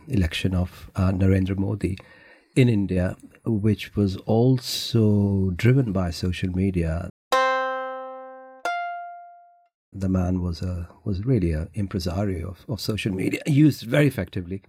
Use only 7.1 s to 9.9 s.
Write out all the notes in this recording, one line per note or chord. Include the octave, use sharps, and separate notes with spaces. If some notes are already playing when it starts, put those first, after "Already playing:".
C4
F5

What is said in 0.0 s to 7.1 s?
election of uh, Narendra Modi in India, which was also driven by social media.